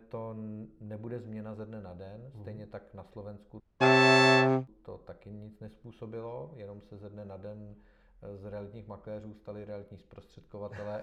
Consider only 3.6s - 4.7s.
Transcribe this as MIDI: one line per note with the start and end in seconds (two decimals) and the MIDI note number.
3.81 4.57 48
3.81 4.45 73
3.81 4.45 76
3.81 4.45 81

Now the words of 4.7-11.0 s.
to taky nic nespůsobilo, jenom se ze dne na den e, z realitních makléřů stali realitní zprostředkovatelé,